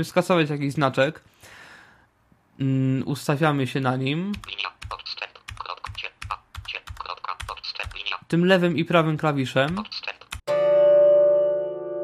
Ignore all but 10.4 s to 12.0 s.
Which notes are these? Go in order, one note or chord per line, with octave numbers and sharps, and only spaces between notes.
D3 F3 D4 F#4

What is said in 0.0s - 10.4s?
skasować jakiś znaczek, mm, ustawiamy się na nim. Tym lewym i prawym klawiszem